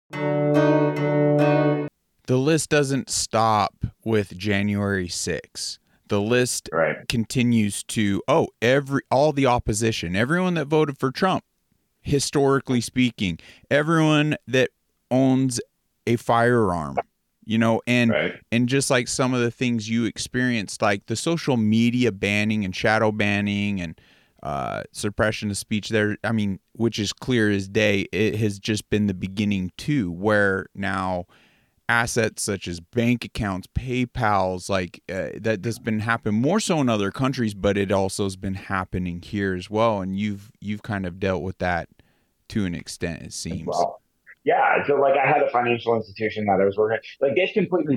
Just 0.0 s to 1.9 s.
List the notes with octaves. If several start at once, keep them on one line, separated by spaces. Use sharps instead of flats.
D3 F#3
B3 D#4 F#4
D3 F#3
B3 D#4 F#4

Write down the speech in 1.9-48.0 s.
The list doesn't stop with January 6th. The list right. continues to oh every all the opposition, everyone that voted for Trump, historically speaking, everyone that owns a firearm, you know and right. and just like some of the things you experienced like the social media banning and shadow banning and uh, suppression of speech there i mean which is clear as day it has just been the beginning too where now assets such as bank accounts paypal's like uh, that that's been happening more so in other countries but it also has been happening here as well and you've you've kind of dealt with that to an extent it seems well yeah, so like I had a financial institution that I was working like they've completely